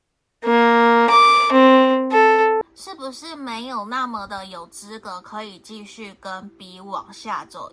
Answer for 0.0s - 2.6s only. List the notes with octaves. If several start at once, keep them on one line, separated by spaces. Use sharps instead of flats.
A#3
D6
C4
A4